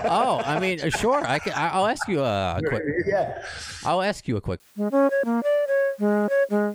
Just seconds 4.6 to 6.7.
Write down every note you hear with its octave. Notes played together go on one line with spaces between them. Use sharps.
G#3
C#4
C#5
A#3
D5
C#5
G#3
C#5
G#3